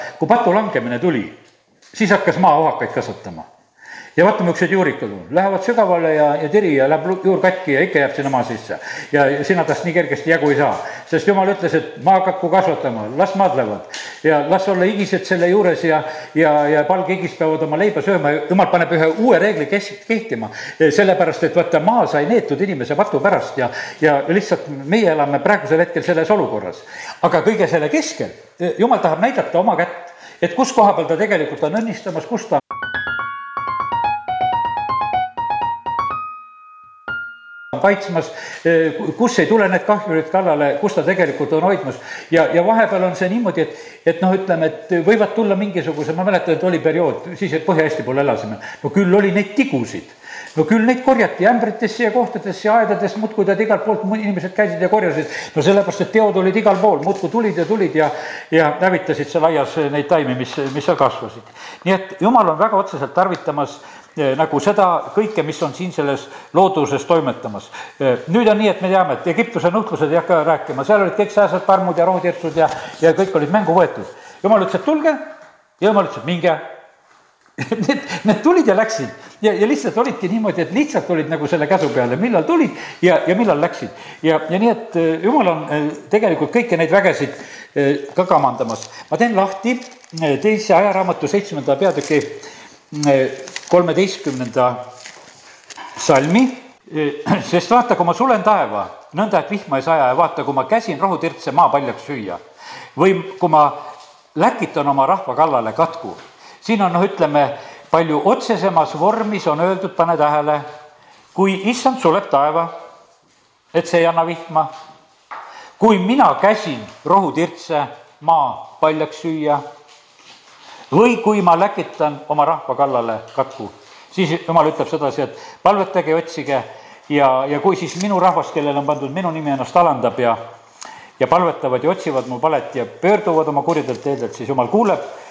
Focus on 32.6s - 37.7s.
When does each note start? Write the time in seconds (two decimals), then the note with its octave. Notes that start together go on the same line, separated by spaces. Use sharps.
32.71 C#6
32.82 F#6
32.94 G#6
33.07 F6
33.19 C#6
33.57 C#6
33.68 C6
33.80 C#6
33.92 A#5
34.04 G#5
34.28 F#5
34.41 F#5
34.53 A#5
34.65 A#5
34.77 G#5
34.89 C6
35.01 G#5
35.13 F#5
35.37 A#5
35.50 G#5
35.61 A#5
35.86 A#5
35.99 C#6
36.11 D#6
37.08 F6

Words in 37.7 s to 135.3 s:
on kaitsmas, eh, kus ei tule need kahjurid kallale, kus ta tegelikult on hoidmas. ja, ja vahepeal on see niimoodi, et, et noh, ütleme, et võivad tulla mingisugused, ma mäletan, et oli periood, siis Põhja-Eesti pool elasime, no küll oli neid tigusid no küll neid korjati ämbritesse ja kohtadesse ja aedades, muudkui tead igalt poolt inimesed käisid ja korjasid. no sellepärast, et teod olid igal pool, muudkui tulid ja tulid ja, ja hävitasid seal aias neid taimi, mis, mis seal kasvasid. nii et jumal on väga otseselt tarvitamas nagu seda kõike, mis on siin selles looduses toimetamas. Eh, nüüd on nii, et me teame, et Egiptuse nuhtlused ei hakka rääkima, seal olid kõik sääsed, parmud ja rohutirtsud ja, ja kõik olid mängu võetud. jumal ütles, et tulge ja jumal ütles, et minge Need, need tulid ja läksid ja, ja lihtsalt olidki niimoodi, et lihtsalt olid nagu selle käsu peale, millal tulid ja, ja millal läksid. ja, ja nii, et eh, jumal on tegelikult kõiki neid vägesid ka kamandamas. ma teen lahti teise ajaraamatu seitsmenda peatüki kolmeteistkümnenda salmi, sest vaata, kui ma sulen taeva, nõnda et vihma ei saja ja vaata, kui ma käsin rohutirtse maa paljaks süüa või kui ma läkitan oma rahva kallale katku, siin on noh, ütleme, palju otsesemas vormis on öeldud, pane tähele, kui issand suleb taeva, et see ei anna vihma, kui mina käsin rohutirtse maa paljaks süüa või kui ma läkitan oma rahva kallale katku, siis jumal ütleb sedasi, et palvetage otsige. Ja, ja kui siis minu rahvas, kellele on pandud minu nimi, ennast alandab ja ja palvetavad ja otsivad mu palet ja pöörduvad oma kurjadelt teedelt, siis jumal kuuleb